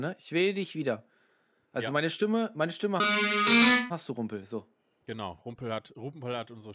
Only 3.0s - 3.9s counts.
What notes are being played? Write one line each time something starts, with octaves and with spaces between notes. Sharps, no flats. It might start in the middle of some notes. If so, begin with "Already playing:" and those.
Already playing: G#3
A#3
B3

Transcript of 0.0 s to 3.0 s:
ne? Ich will dich wieder. Also Ja. meine Stimme, meine Stimme